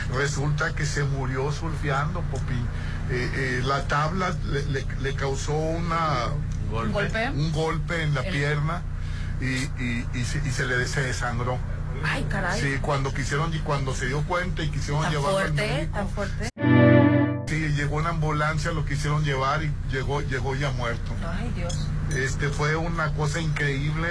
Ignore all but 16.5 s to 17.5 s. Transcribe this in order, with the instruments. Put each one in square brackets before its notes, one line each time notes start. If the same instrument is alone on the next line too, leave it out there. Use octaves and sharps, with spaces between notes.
[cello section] G2 B2 D4 E4 D5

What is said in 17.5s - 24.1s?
Sí, llegó una ambulancia, lo quisieron llevar y llegó llegó ya muerto. Ay, Dios. Este fue una cosa increíble.